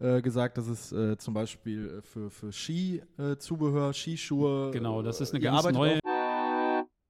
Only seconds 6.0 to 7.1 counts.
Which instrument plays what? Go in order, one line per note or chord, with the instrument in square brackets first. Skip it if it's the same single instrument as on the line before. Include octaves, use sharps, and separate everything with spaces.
[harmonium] B3 D#4 F#4 G5 A5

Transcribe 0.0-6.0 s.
äh, gesagt, dass es äh, zum Beispiel äh, für, für Skizubehör, äh, Skischuhe. Genau, das ist eine ganz arbeitet neue.